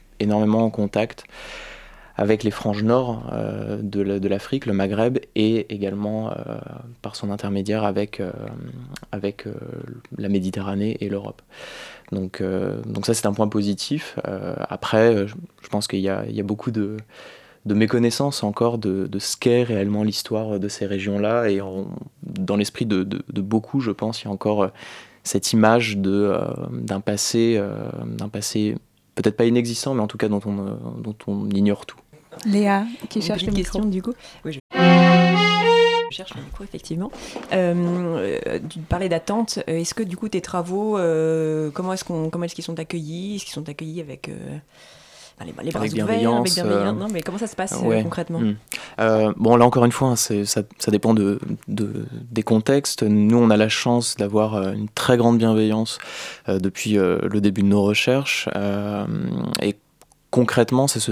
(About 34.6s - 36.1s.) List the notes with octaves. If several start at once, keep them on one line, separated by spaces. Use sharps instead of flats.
F3 C4 F#4
G#4
A#4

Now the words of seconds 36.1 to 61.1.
cherche le micro effectivement. Euh, tu parlais d'attente. Est-ce que du coup tes travaux, euh, comment est-ce qu'on, comment est-ce qu'ils sont accueillis? Est-ce qu'ils sont accueillis avec euh, les, les bras Avec ouverts, bienveillance, avec bienveillance euh, Non, mais comment ça se passe euh, Ouais. concrètement Mm. Euh, bon, là encore une fois, hein, ça, ça dépend de, de- des contextes. Nous, on a la chance d'avoir une très grande bienveillance euh, depuis euh, le début de nos recherches. et concrètement, ça se